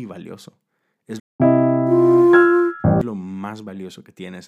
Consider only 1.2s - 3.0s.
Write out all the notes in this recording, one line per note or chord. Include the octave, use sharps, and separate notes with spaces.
C3 E4 D#5
F4
E6 F6 G#6
A1 G3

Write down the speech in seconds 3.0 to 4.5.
lo más valioso que tienes.